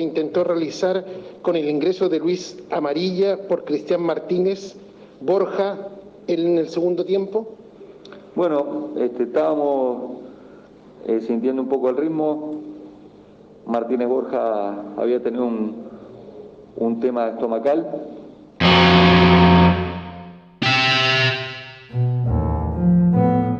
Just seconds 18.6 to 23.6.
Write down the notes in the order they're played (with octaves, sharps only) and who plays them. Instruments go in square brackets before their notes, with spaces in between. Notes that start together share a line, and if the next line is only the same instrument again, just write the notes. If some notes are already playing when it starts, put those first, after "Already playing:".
[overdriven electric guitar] F2 F#3
[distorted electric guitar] G4 E5
[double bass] B2
A1 D#2
F3
A2 B3